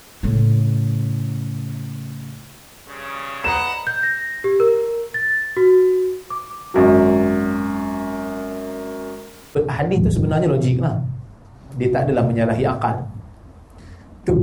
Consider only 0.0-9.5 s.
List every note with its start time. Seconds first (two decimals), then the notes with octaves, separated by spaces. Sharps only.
0.23 A2 C#3
2.88 G2 C#3
3.44 B4 D5 D#5 F#5 A#5 E7
3.87 G6
4.03 A#6
4.44 G4
4.60 A#4
5.14 A6
5.57 F#4
6.30 D6
6.74 G#1 F#2 F#3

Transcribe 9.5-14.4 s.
hadis tu sebenarnya logik lah. Dia tak adalah menyalahi akal. Itu